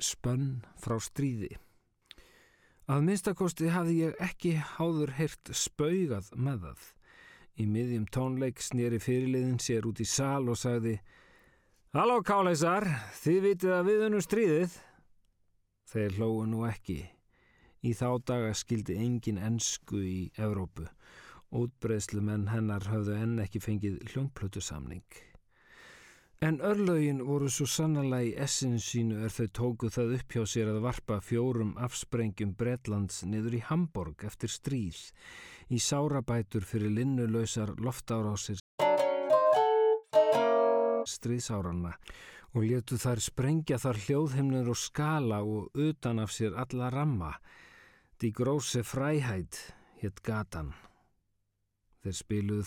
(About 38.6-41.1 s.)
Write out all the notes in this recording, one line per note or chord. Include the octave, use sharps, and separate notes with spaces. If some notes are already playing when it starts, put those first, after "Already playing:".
F#3 D4
F#3 C#4
D#4 C5
A4 F#5 G#5
A3 D#4
A#3 C#4 E4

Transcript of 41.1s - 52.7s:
stríðsáranna og letu þær sprengja þar hljóðhimnur og skala og utan af sér alla ramma Die Große Freiheit hitt gatan. Þeir spiluðu